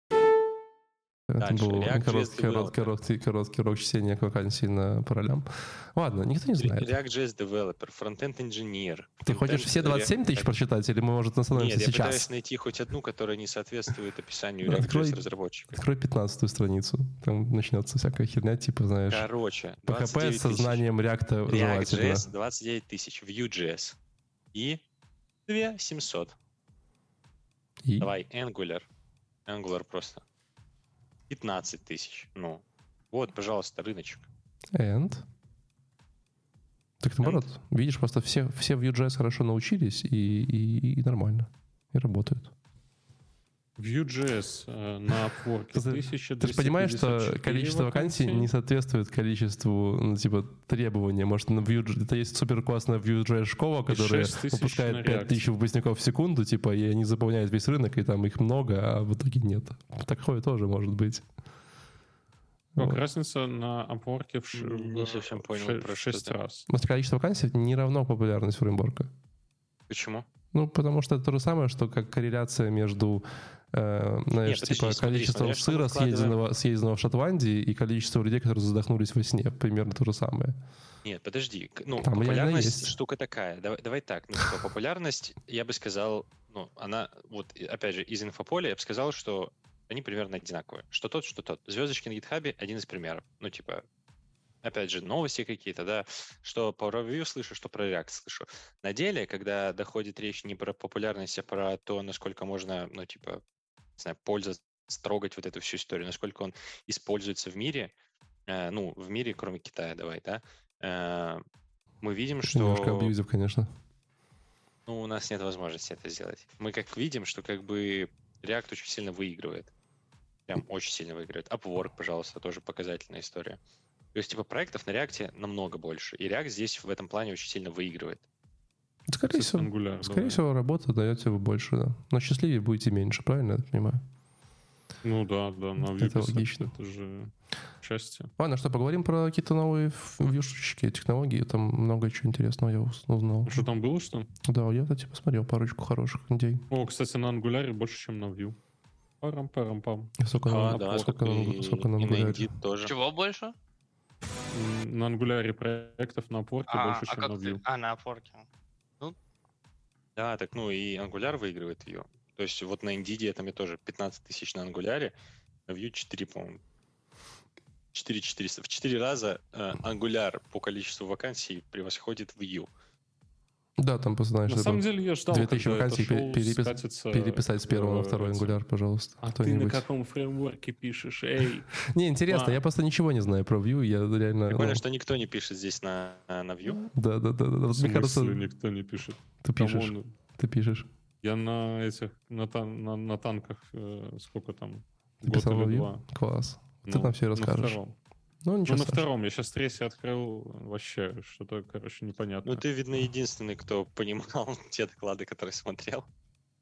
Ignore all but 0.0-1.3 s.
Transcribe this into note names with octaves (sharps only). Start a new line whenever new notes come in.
A4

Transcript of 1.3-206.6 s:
Это Дальше, был React.js короткий, короткий, короткий, короткий урок чтения вакансий на по ролям. Ладно, никто не знает. React.js developer, front-end engineer. Ты хочешь все 27 тысяч прочитать, или мы, может, остановимся Нет, я пытаюсь сейчас? найти хоть одну, которая не соответствует описанию React.js разработчика. Открой 15 страницу. Там начнется всякая херня, типа, знаешь, Короче, 29 с сознанием желательно. React.js 29 тысяч, Vue.js и 2700. И? Давай, Angular. Angular просто. 15 тысяч. Ну, вот, пожалуйста, рыночек. And? Так наоборот. Видишь, просто все, все в Vue.js хорошо научились и, и, и нормально. И работают. Vue.js э, на Upwork Ты, ты же понимаешь, что количество вакансий не соответствует количеству, ну, типа, требования. Может, на Vue, это есть супер классная Vue.js школа, которая выпускает 5000 выпускников в секунду, типа, и они заполняют весь рынок, и там их много, а в итоге нет. Такое тоже может быть. Как вот. разница на Upwork в, не совсем понял, в 6 раз? Количество вакансий не равно популярность фреймворка. Почему? Ну, потому что это то же самое, что как корреляция между э, знаешь, Нет, типа подожди, смотри, сыра, съеденного, съеденного в Шотландии, и количеством людей, которые задохнулись во сне. Примерно то же самое. Нет, подожди. Ну, Там популярность штука такая. Давай, давай так. Ну, типа, популярность, я бы сказал, ну, она, вот, опять же, из инфополя я бы сказал, что они примерно одинаковые. Что тот, что тот. Звездочки на гитхабе один из примеров. Ну, типа, опять же, новости какие-то, да, что по ревью слышу, что про React слышу. На деле, когда доходит речь не про популярность, а про то, насколько можно, ну, типа, знаю, пользоваться, трогать вот эту всю историю, насколько он используется в мире, э, ну, в мире, кроме Китая, давай, да, э, мы видим, что... Немножко абьюзив, конечно. Ну, у нас нет возможности это сделать. Мы как видим, что как бы React очень сильно выигрывает. Прям очень сильно выигрывает. Upwork, пожалуйста, тоже показательная история. То есть, типа, проектов на React намного больше. И React здесь в этом плане очень сильно выигрывает. Скорее всего, Angular, скорее давай. всего, работа дает вы больше, да. Но счастливее будете меньше, правильно я понимаю? Ну да, да, на Vue это логично. Это же счастье. Ладно, что, поговорим про какие-то новые вьюшечки, технологии. Там много чего интересного я узнал. Что там было, что? Да, я, кстати, посмотрел парочку хороших идей. О, кстати, на Angular больше, чем на Vue. Парам-парам-пам. Сколько, а, на, да, сколько, и, на, сколько на Angular? тоже. Чего больше? На Angular проектов на Upwork а, больше, а чем на Vue. А, на Upwork. Да, так, ну и Angular выигрывает ее. То есть вот на Indeed там я тоже 15 тысяч на Angular, на Vue 4, по-моему. 4 400. В 4 раза э, Angular по количеству вакансий превосходит Vue. Да, там, знаешь, На самом деле я ждал, 2000 вакансий перепис... переписать с первого на второй Angular, пожалуйста. А ты на каком фреймворке пишешь? Эй! Не, интересно, я просто ничего не знаю про Vue, я реально... Прикольно, ну. что никто не пишет здесь на, на Vue. Да, да, да. да. В смысле кажется... никто не пишет? Ты пишешь, ты пишешь. Я на этих, на, тан, на, на танках, э, сколько там? Ты год или два. Класс. Ну, ты нам все расскажешь. Ну, ничего ну, на втором. Я сейчас третий открыл. Вообще, что-то, короче, непонятно. Ну, ты, видно, единственный, кто понимал те доклады, которые смотрел.